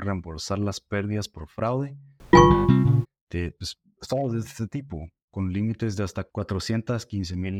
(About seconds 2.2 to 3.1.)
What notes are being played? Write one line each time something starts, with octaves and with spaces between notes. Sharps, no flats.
G#1 C#3 F#3 F4 G#5 C#6
G1 G3
C3 G3 C4
A#2 C#3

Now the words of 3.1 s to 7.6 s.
de pues, estados de este tipo, con límites de hasta 415 mil